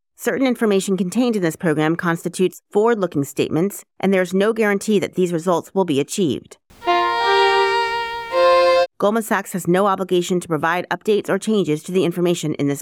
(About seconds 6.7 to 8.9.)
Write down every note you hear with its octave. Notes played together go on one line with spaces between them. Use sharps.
F4 A#4
G4
F4 C5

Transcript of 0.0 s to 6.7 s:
Certain information contained in this program constitutes forward looking statements, and there is no guarantee that these results will be achieved.